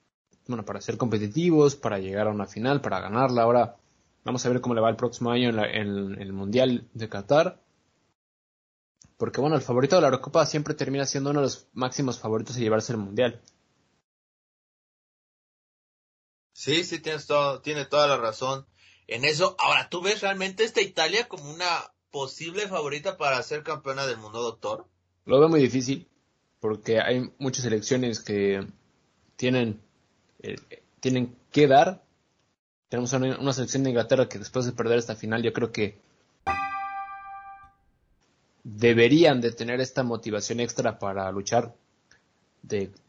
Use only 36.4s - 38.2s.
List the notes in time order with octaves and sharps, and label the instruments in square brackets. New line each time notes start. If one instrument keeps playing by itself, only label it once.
[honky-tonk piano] G5 D6 B6 D#7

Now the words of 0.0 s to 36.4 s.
bueno, para ser competitivos, para llegar a una final, para ganarla. Ahora vamos a ver cómo le va el próximo año en, el Mundial de Qatar. Porque bueno, el favorito de la Eurocopa siempre termina siendo uno de los máximos favoritos de llevarse el Mundial. Sí, sí, tienes todo, tiene toda la razón en eso. Ahora, ¿tú ves realmente esta Italia como una posible favorita para ser campeona del mundo, doctor? Lo veo muy difícil, porque hay muchas selecciones que tienen, eh, tienen que dar. Tenemos una, selección de Inglaterra que después de perder esta final, yo creo que